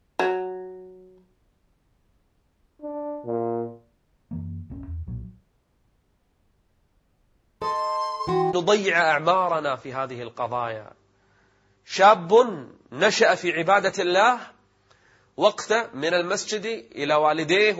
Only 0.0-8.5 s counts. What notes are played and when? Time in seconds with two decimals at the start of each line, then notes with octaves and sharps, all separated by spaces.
0.19 F#3
2.82 D4
3.25 A#2
4.31 F#2 E3 A#3
4.70 D1 G1 C4 C#4
4.88 E2
5.07 B1 A#2 F#3
7.62 A4 D#5 C6
8.27 E3 F#4 G4